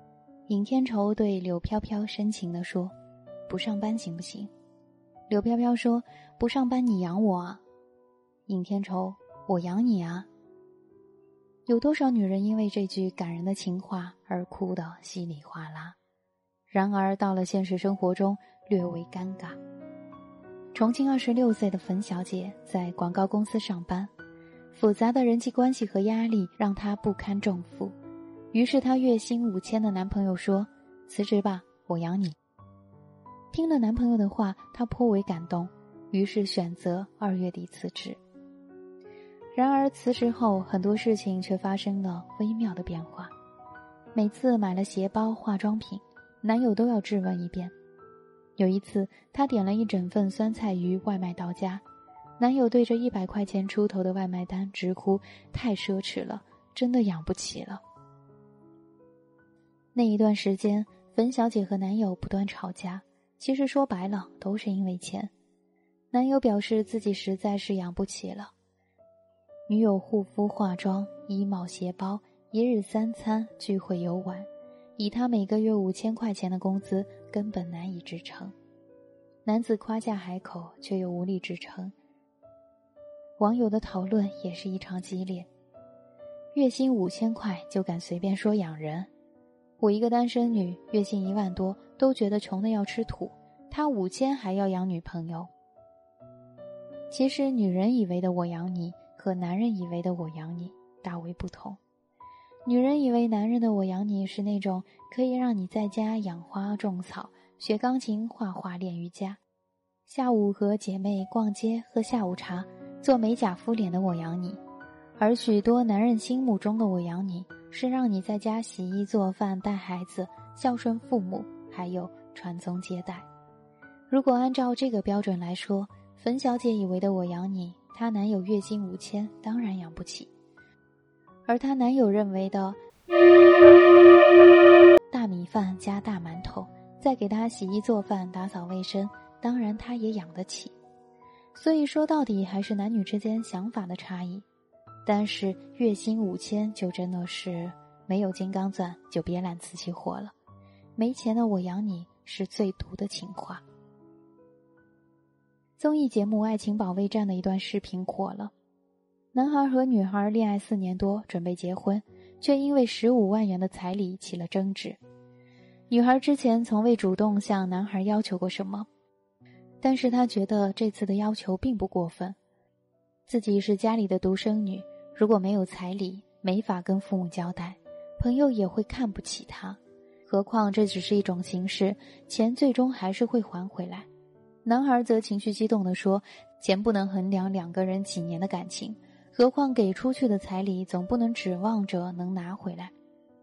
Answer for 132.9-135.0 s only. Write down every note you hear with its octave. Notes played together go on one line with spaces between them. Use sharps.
F4 D5 D#5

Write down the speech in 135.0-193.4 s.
大米饭加大馒头，再给她洗衣做饭、打扫卫生，当然她也养得起。所以说到底还是男女之间想法的差异。但是月薪五千就真的是没有金刚钻就别揽瓷器活了。没钱的我养你是最毒的情话。综艺节目《爱情保卫战》的一段视频火了。男孩和女孩恋爱四年多，准备结婚，却因为十五万元的彩礼起了争执。女孩之前从未主动向男孩要求过什么，但是她觉得这次的要求并不过分。自己是家里的独生女，如果没有彩礼，没法跟父母交代，朋友也会看不起她。何况这只是一种形式，钱最终还是会还回来。男孩则情绪激动地说：“钱不能衡量两个人几年的感情。”何况给出去的彩礼总不能指望着能拿回来，